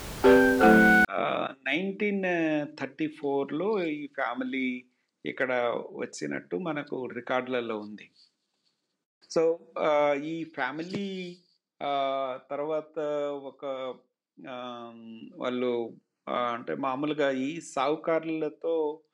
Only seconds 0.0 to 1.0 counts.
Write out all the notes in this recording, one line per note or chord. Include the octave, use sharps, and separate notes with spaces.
C4 G4 B4 D5 G5
F#3 A3 E4 A4 C5 F#5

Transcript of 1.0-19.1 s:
నైన్టీన్ థర్టీ ఫోర్లో ఈ ఫ్యామిలీ ఇక్కడ వచ్చినట్టు మనకు రికార్డులలో ఉంది. సో ఈ ఫ్యామిలీ తర్వాత ఒక వాళ్ళు అంటే మామూలుగా ఈ సావుకారులతో